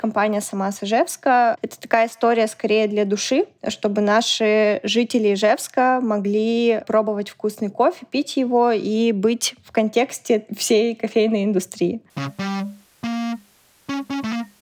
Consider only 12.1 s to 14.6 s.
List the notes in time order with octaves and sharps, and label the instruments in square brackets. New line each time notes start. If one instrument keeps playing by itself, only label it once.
[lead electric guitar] C#3
G3
A#3
C#4
C#4
A3
A#3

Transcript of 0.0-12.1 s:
компания сама с Ижевска. Это такая история скорее для души, чтобы наши жители Ижевска могли пробовать вкусный кофе, пить его и быть в контексте всей кофейной индустрии.